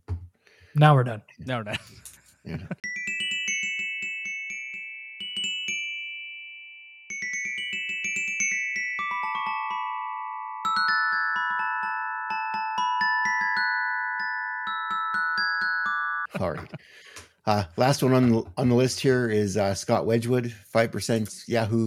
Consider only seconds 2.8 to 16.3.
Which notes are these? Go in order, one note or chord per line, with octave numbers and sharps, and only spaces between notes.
B6
D7
E7
F#7
E7
C#7
E7
E7
E7
C#7
D7
E7
F#7
F#7
E7
D7
C#7
B6
C#7
D7
F#7
E7
E7
D7
E7
D7
C#7
B6
B6
D6
B5
A5
C#6
A5
B5
E6
F#6
A6
G#6
B5
B5
A5
A5
A5
A5
B5
A6
B6
G#6
F#6
A6
E6
E6
F#6
G#6
F#6
D6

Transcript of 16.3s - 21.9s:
All right. Uh, last one on the, on the list here is uh, Scott Wedgewood, five percent Yahoo,